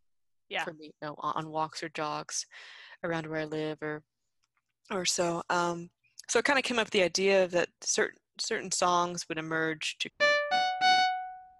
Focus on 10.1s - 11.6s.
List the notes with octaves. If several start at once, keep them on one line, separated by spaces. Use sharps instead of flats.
D5
F#5
F#5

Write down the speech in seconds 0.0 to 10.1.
Yeah. For me, you know, on walks or jogs around where I live or or so. Um, so it kind of came up the idea that certain certain songs would emerge to